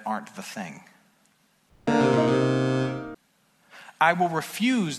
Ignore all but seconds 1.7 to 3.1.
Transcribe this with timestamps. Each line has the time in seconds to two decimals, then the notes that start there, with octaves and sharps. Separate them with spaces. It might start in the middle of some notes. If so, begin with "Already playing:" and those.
1.87 D3 A#3
2.00 C3
2.13 A#2 D#4
2.26 C3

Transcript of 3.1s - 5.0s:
I will refuse